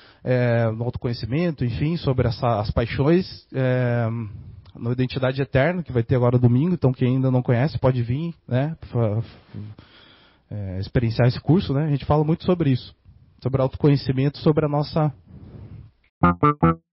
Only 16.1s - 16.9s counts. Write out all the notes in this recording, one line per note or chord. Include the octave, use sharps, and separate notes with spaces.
F2 F3
D3
E2 E3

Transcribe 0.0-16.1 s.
é, no autoconhecimento, enfim, sobre essa, as paixões é, no Identidade Eterna, que vai ter agora domingo. Então, quem ainda não conhece pode vir, né? É, experienciar esse curso, né? A gente fala muito sobre isso, sobre autoconhecimento, sobre a nossa